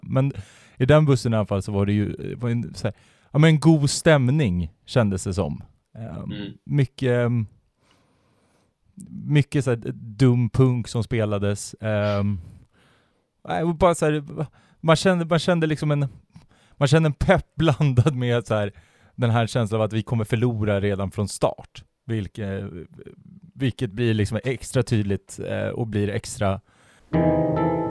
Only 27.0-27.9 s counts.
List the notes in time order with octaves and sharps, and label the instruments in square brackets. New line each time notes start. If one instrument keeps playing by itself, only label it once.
[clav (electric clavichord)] E2 D#3 E3 [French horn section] C3 D#4
[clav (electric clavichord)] E3 A4